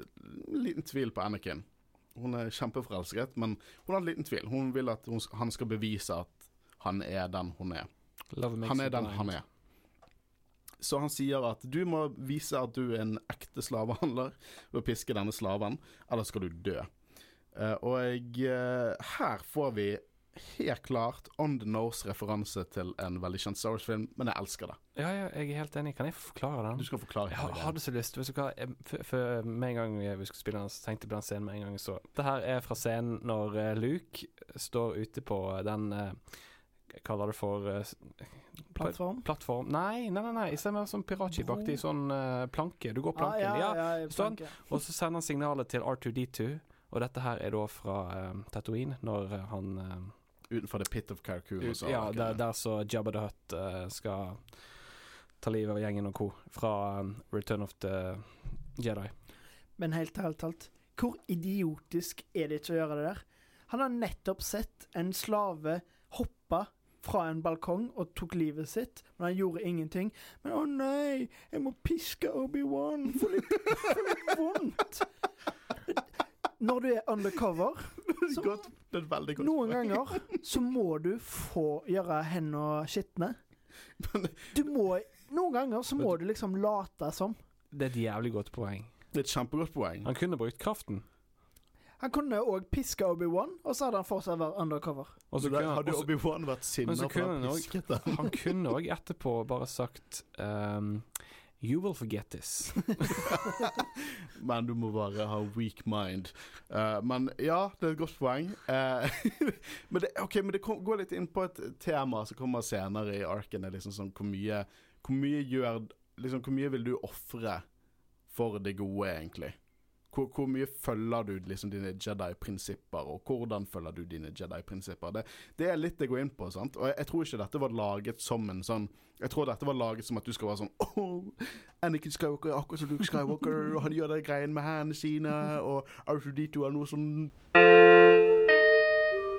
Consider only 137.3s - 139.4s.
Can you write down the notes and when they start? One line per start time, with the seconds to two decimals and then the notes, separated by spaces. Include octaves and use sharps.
137.55 F3 A4
138.49 D#5
139.12 G4